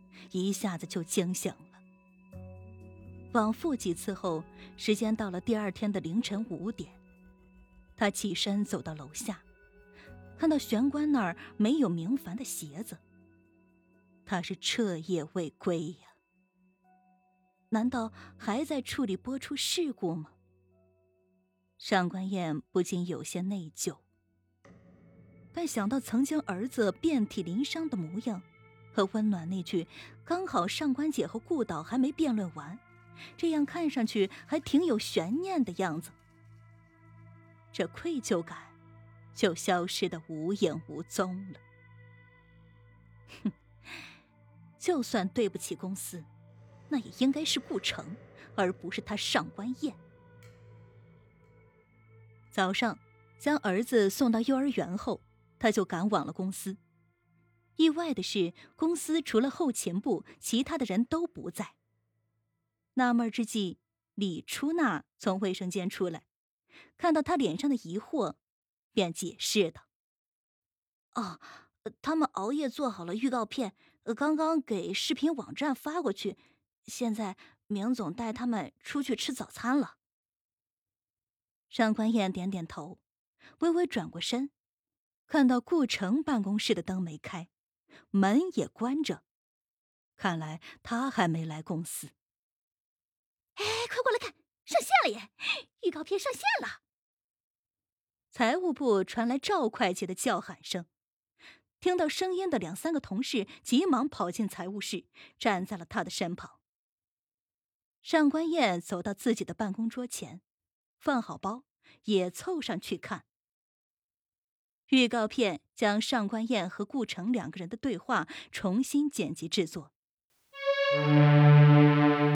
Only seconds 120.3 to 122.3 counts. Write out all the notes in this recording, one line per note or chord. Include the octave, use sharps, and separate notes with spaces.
C#5
D3